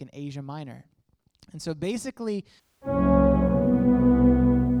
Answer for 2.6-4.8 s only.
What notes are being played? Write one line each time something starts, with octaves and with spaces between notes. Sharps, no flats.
F#1 C2 C#4
C2 B3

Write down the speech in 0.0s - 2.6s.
in Asia Minor. And so basically,